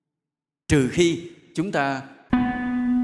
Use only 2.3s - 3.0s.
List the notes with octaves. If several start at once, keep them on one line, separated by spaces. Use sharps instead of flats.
B3